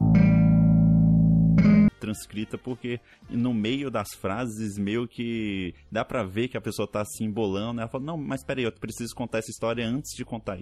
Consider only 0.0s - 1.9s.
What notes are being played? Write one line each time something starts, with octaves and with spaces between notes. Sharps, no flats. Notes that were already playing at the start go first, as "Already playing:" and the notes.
Already playing: A1 A2
G3
G3
G#3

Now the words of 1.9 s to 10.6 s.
transcrita porque no meio das frases meio que dá pra ver que a pessoa tá se embolando, ela fala, não, mas peraí, eu preciso contar essa história antes de contar